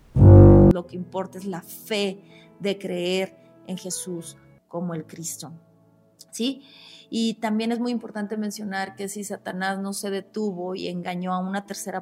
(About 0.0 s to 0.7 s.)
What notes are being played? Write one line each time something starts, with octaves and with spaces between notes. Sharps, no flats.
G1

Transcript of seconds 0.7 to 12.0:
lo que importa es la fe de creer en Jesús como el Cristo. ¿Sí? Y también es muy importante mencionar que si Satanás no se detuvo y engañó a una tercera